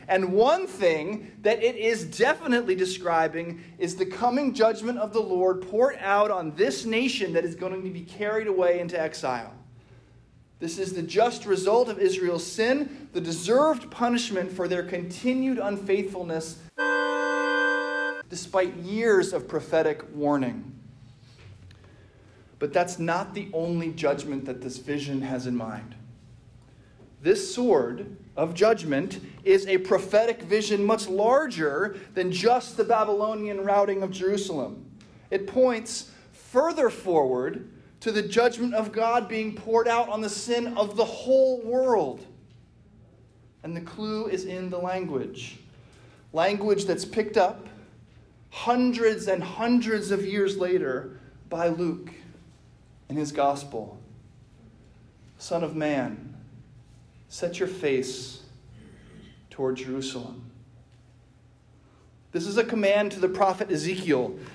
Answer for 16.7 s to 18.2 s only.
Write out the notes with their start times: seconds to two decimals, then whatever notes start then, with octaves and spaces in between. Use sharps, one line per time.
16.78 D4 B4 C5 G6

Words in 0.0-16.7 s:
And one thing that it is definitely describing is the coming judgment of the Lord poured out on this nation that is going to be carried away into exile. This is the just result of Israel's sin, the deserved punishment for their continued unfaithfulness